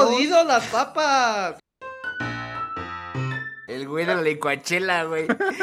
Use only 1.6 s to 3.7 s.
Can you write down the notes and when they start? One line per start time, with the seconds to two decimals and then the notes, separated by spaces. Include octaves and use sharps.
1.81 C5
2.04 F#6
2.20 A#1
2.55 E6
2.76 F2
3.14 C3
3.31 A6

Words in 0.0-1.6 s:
jodido las papas!